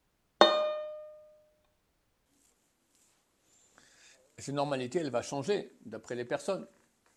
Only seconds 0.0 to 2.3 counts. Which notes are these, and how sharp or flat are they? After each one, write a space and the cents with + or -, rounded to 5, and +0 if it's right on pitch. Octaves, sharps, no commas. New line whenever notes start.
D#5 -35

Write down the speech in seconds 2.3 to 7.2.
Et cette normalité, elle va changer d'après les personnes.